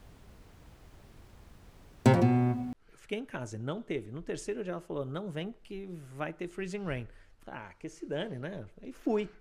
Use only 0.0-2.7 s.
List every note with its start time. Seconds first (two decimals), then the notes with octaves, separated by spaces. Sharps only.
2.06 C3
2.14 F2
2.22 B2